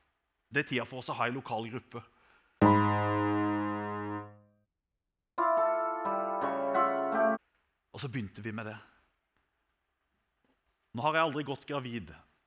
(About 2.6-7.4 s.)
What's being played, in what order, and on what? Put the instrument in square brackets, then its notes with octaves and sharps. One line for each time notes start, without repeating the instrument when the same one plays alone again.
[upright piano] G#2 B5
[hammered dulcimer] E4 F4 D6
A4
G3
C#3 G3 C#6
F4 E5 F#5
A3 G4